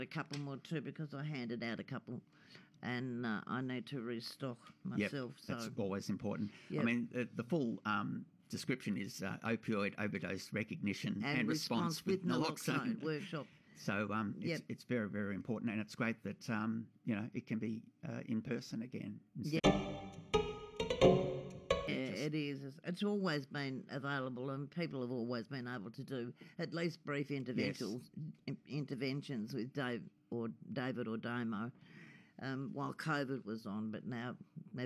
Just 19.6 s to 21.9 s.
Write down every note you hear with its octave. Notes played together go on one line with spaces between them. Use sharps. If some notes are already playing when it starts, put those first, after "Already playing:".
G2 D3 G3 G4 A4
G#4 A#4
A#4
B4
D2 C#3 F#3 A#4 C5
B4 C#5